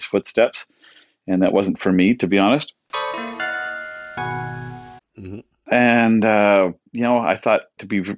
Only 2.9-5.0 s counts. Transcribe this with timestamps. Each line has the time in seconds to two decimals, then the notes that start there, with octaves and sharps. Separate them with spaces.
2.93 A4 C5 D5 B5 C#6 D#6
3.14 A#3 E4
3.40 D#5 F#5 F6 F#6 A6 C7
4.17 G#1 B2 F#5 G#5 G#6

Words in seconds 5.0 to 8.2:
Mm-hmm. And, uh, you know, I thought to be